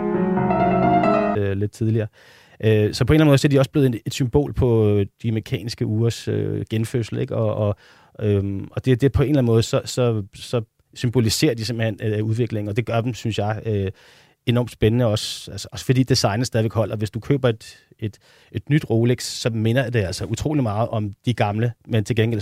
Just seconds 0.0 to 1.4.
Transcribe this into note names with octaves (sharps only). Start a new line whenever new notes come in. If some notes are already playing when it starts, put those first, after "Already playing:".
Already playing: F3 G#3 F#5
F#3
C2
E5
F#3 F5
E5
D#2 F5
F5
G#3 E5
D#5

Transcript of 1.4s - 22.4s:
øh, lidt tidligere. Øh, så på en eller anden måde så er de også blevet et symbol på øh, de mekaniske ugers øh, genfødsel, ikke? Og, og, øhm, og det, det på en eller anden måde, så, så, så symboliserer de simpelthen øh, øh, udviklingen, og det gør dem, synes jeg, øh, enormt spændende også, altså, også fordi designet stadigvæk holder. Hvis du køber et, et, et nyt Rolex, så minder det altså utrolig meget om de gamle, men til gengæld